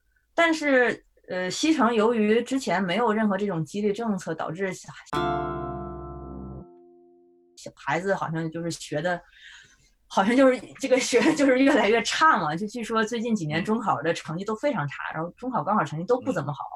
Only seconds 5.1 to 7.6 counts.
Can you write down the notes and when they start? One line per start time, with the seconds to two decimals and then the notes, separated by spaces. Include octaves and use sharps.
5.13 C2 D3 C4 F4 A4 E5 F5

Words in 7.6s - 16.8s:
孩子好像就是学的，好像就是这个学就是越来越差嘛。就据说最近几年中考的成绩都非常差，然后中考、高考成绩都不怎么好。